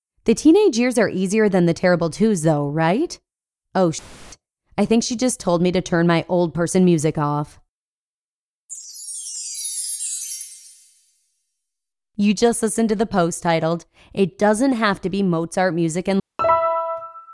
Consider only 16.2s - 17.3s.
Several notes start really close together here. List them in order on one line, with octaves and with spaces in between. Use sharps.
E6 E5 B5